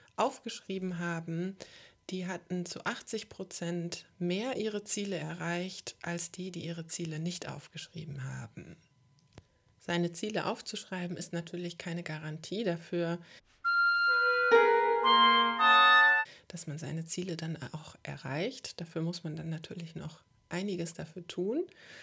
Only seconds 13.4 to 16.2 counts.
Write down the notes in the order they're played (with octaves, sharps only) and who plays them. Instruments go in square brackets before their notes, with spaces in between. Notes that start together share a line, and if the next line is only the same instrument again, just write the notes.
[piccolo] F6
[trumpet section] B4
[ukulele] G#4 A#4
[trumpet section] A#3 [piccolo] C6
[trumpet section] C#4 F#5 A5 [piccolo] D#6